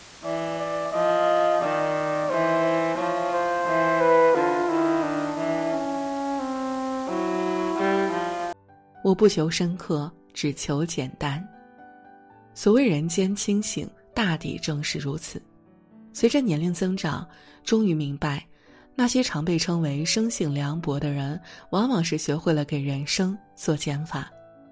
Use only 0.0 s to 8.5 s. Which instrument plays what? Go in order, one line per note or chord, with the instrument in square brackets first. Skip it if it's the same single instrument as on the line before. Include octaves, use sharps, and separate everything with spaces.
[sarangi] E3 [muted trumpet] D5
[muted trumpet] D5
[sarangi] F3 [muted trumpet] D#5
[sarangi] D#3 [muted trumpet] D5
[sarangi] E3 [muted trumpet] C5
[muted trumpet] C5
[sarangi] F3 [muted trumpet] C#5
[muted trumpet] C5
[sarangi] E3
[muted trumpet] B4
[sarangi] D3 [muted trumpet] F4
[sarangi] D#3 [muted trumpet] E4
[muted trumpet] D4
[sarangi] E3
[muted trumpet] C#4
C4
[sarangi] F#3 [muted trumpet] E4
[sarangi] G3
F3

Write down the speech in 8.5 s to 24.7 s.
我不求深刻，只求简单。所谓人间清醒，大抵正是如此。随着年龄增长，终于明白。那些常被称为生性凉薄的人，往往是学会了给人生做减法。